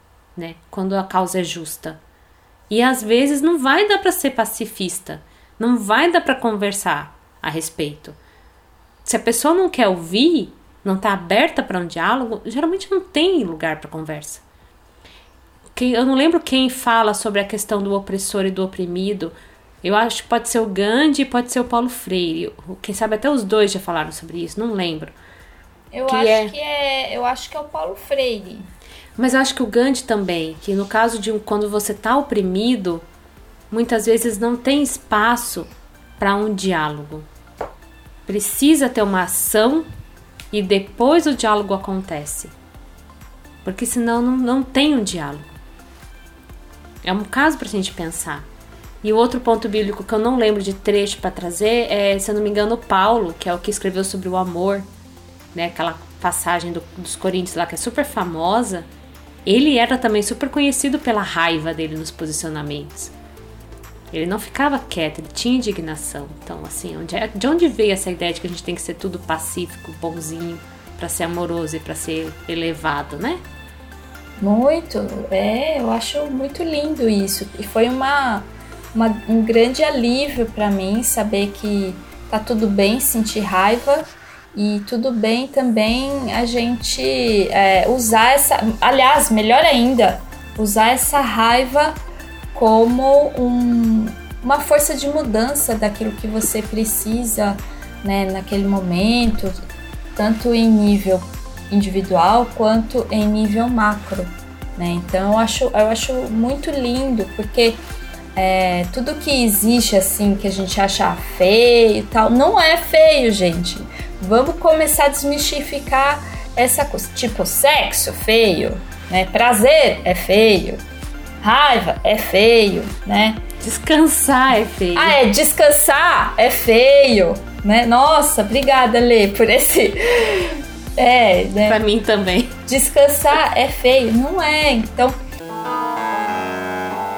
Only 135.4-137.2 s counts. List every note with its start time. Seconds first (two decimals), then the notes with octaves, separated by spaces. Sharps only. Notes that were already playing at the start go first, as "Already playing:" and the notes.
Already playing: E3
135.49 A3
135.64 D#3 B3
135.81 A#3
135.96 A2 A3
136.12 G#3
136.27 F#2
136.90 G2 A3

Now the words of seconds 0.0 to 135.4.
né? Quando a causa é justa. E às vezes não vai dar para ser pacifista, não vai dar para conversar a respeito. Se a pessoa não quer ouvir, não está aberta para um diálogo, geralmente não tem lugar para conversa. Eu não lembro quem fala sobre a questão do opressor e do oprimido. Eu acho que pode ser o Gandhi e pode ser o Paulo Freire. Quem sabe até os dois já falaram sobre isso, não lembro. Eu que acho é... que é, eu acho que é o Paulo Freire. Mas eu acho que o Gandhi também, que no caso de quando você está oprimido, muitas vezes não tem espaço para um diálogo. Precisa ter uma ação e depois o diálogo acontece. Porque senão não, não tem um diálogo. É um caso para a gente pensar. E o outro ponto bíblico que eu não lembro de trecho para trazer é, se eu não me engano, Paulo, que é o que escreveu sobre o amor, né? Aquela passagem do, dos Coríntios lá que é super famosa. Ele era também super conhecido pela raiva dele nos posicionamentos. Ele não ficava quieto, ele tinha indignação. Então, assim, onde é, de onde veio essa ideia de que a gente tem que ser tudo pacífico, bonzinho, para ser amoroso e para ser elevado, né? Muito, é, eu acho muito lindo isso. E foi uma, uma um grande alívio para mim saber que tá tudo bem sentir raiva e tudo bem também a gente é, usar essa. Aliás, melhor ainda, usar essa raiva como um, uma força de mudança daquilo que você precisa né, naquele momento, tanto em nível individual quanto em nível macro. Né? Então eu acho, eu acho muito lindo, porque é, tudo que existe assim que a gente acha feio e tal, não é feio, gente. Vamos começar a desmistificar essa coisa. Tipo, sexo feio, né? Prazer é feio. Raiva é feio, né? Descansar é feio. Ah, é, descansar é feio, né? Nossa, obrigada, Lê, por esse. É, né? Pra mim também. Descansar é feio. Não é. Então,